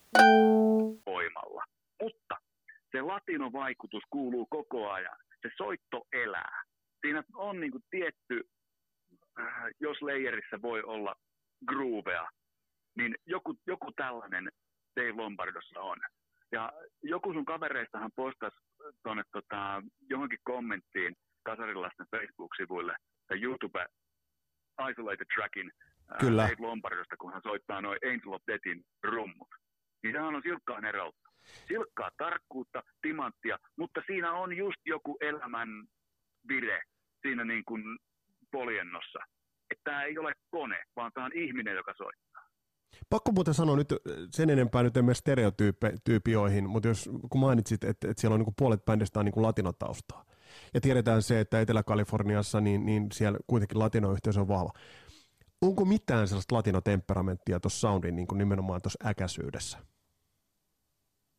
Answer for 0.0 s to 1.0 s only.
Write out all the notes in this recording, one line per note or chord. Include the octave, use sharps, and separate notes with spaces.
A3 F#5 G5